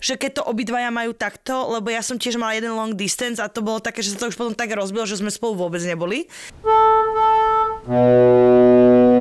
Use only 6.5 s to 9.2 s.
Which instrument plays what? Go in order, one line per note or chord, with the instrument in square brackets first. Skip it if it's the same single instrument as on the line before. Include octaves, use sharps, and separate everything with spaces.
[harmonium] A4
A4
B2